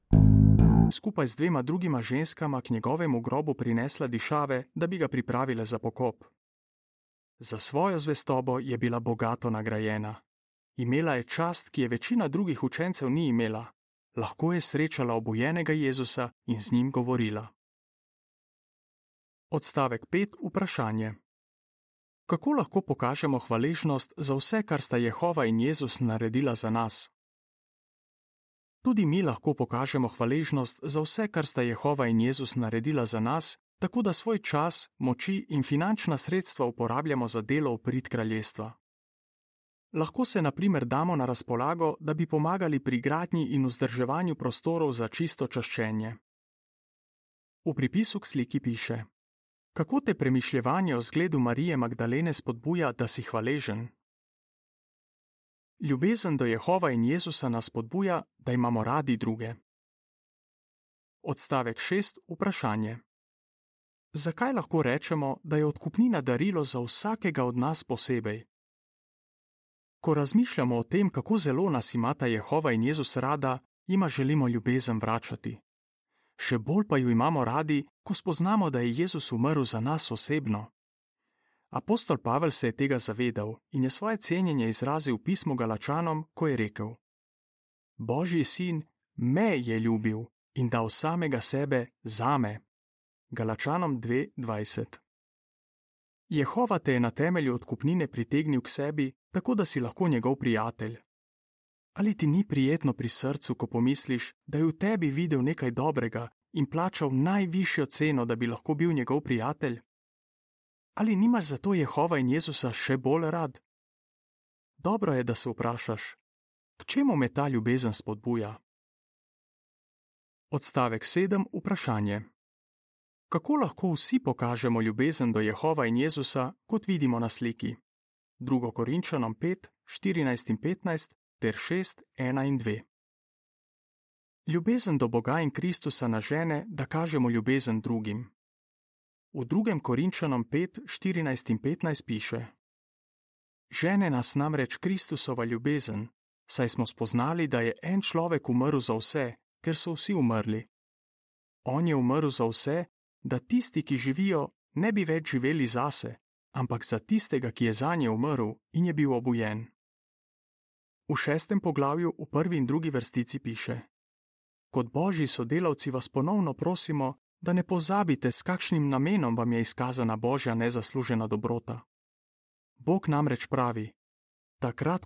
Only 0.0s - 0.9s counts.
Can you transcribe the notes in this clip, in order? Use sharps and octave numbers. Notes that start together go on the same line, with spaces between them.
G#1
A1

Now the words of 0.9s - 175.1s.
skupaj z dvema drugima ženskama k njegovemu grobu prinesla dišave, da bi ga pripravile za pokop. Za svojo zvestobo je bila bogato nagrajena. Imela je čast, ki je večina drugih učencev ni imela. Lahko je srečala obojenega Jezusa in z njim govorila. Odstavek 5. Vprašanje. Kako lahko pokažemo hvaležnost za vse, kar sta Jehova in Jezus naredila za nas? Tudi mi lahko pokažemo hvaležnost za vse, kar sta Jehova in Jezus naredila za nas, tako da svoj čas, moči in finančna sredstva uporabljamo za delo v prid kraljestva. Lahko se na primer damo na razpolago, da bi pomagali pri gradnji in vzdrževanju prostorov za čisto čaščenje. V pripisu k sliki piše: Kako te premišljevanje o zgledu Marije Magdalene spodbuja, da si hvaležen? Ljubezen do Jehova in Jezusa nas spodbuja, da imamo radi druge. Odstavek 6. Vprašanje. Zakaj lahko rečemo, da je odkupnina darilo za vsakega od nas posebej? Ko razmišljamo o tem, kako zelo nas imata Jehova in Jezus rada, jima želimo ljubezen vračati. Še bolj pa jo imamo radi, ko spoznamo, da je Jezus umrl za nas osebno. Apostol Pavel se je tega zavedal in je svoje cenjenje izrazil v pismu Galačanom, ko je rekel: Božji sin me je ljubil in dal samega sebe zame. Galačanom 2:20 Jehova te je na temelju odkupnine pritegnil k sebi, tako da si lahko njegov prijatelj. Ali ti ni prijetno pri srcu, ko pomisliš, da je v tebi videl nekaj dobrega in plačal najvišjo ceno, da bi lahko bil njegov prijatelj? Ali nimaš zato Jehova in Jezusa še bolj rad? Dobro je, da se vprašaš, k čemu me ta ljubezen spodbuja? Odstavek 7. Vprašanje. Kako lahko vsi pokažemo ljubezen do Jehova in Jezusa, kot vidimo na sliki? 2. Korinčanom 5, 14 in 15 ter 6, 1 in 2. Ljubezen do Boga in Kristusa na žene, da kažemo ljubezen drugim. V 2. Korinčanom 5, 14 in 15 piše: Žene nas namreč Kristusova ljubezen, saj smo spoznali, da je en človek umrl za vse, ker so vsi umrli. On je umrl za vse, da tisti, ki živijo, ne bi več živeli zase, ampak za tistega, ki je za nje umrl in je bil obujen. V šestem poglavju v prvi in drugi vrstici piše: Kot božji sodelavci vas ponovno prosimo, da ne pozabite, s kakšnim namenom vam je izkazana božja nezaslužena dobrota. Bog namreč pravi: Takrat,